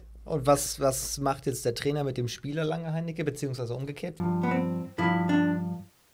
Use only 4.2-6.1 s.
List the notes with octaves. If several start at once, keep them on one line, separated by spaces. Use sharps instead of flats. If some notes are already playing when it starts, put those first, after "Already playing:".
Already playing: G2 F3
B3
C4
G2 F3 E4
D4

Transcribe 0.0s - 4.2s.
Ja. Und was, was macht jetzt der Trainer mit dem Spieler Lange Heinecke, beziehungsweise umgekehrt?